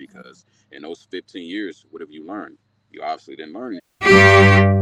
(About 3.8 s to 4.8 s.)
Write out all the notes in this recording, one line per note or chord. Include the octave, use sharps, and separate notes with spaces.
G2 G4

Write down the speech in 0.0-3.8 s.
because in those 15 years what have you learned you obviously didn't learn right.